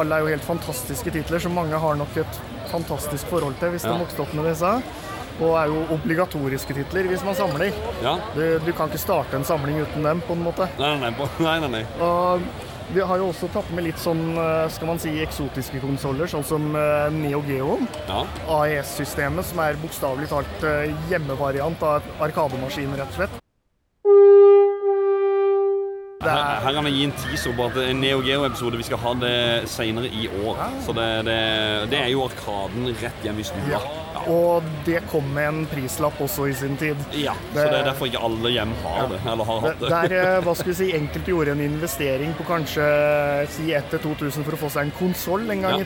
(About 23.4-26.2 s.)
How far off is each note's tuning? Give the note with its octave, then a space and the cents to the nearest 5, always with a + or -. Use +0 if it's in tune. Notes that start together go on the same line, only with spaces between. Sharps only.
G4 +40
G4 +10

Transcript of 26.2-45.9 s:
Det Her, er, her kan vi gi en teaser på at er en Neo Geo-episode vi skal ha det senere i år. Så det, det, det er jo Arkaden rett hjemme i stua. ja. Og det kom med en prislapp også i sin tid. Ja, så det er derfor ikke alle hjem har det, eller har hatt det. der, eh, hva skal vi si, enkelte gjorde en investering på kanskje si 1000-2000 for å få seg en konsoll en gang Ja. Mm.